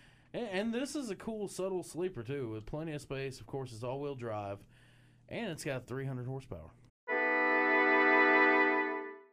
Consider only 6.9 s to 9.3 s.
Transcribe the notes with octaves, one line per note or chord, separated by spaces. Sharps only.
A3 B3 D#4 G4 A4 B4